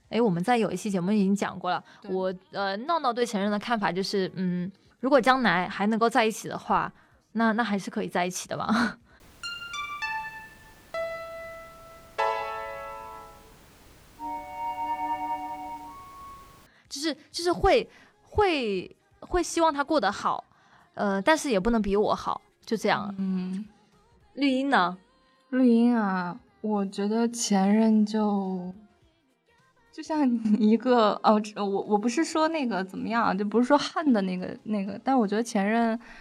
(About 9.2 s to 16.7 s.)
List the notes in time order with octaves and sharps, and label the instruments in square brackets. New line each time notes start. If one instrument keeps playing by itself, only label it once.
[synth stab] F6
D6
A5
[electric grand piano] E5
A4 C#5 E5 G#5 A5 B5
[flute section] D4 F#5 A#5
C#6